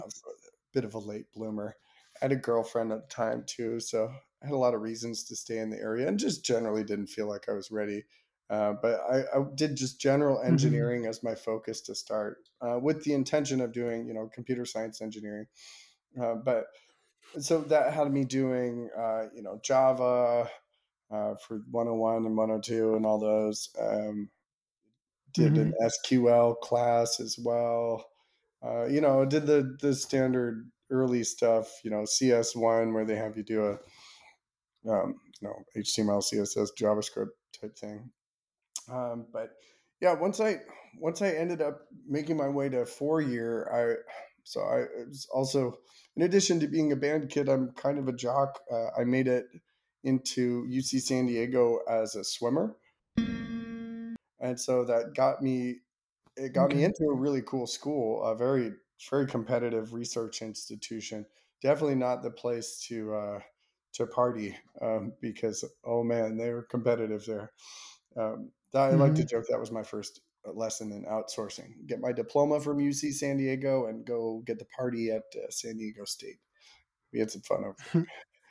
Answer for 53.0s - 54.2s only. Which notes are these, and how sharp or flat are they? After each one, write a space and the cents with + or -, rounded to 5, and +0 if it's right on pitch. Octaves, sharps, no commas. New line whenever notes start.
A#3 -35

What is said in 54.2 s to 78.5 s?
and so that got me it got me into a really cool school, a very very competitive research institution. Definitely not the place to uh, to party um, because oh man, they were competitive there. Um, I mm-hmm. like to joke that was my first lesson in outsourcing. Get my diploma from UC San Diego and go get the party at uh, San Diego State. We had some fun over